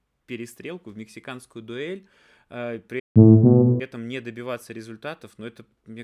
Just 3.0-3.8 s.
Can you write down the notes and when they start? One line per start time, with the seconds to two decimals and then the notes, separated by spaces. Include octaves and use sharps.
3.16 A2
3.43 B2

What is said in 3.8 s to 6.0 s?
этом не добиваться результатов, но это, мне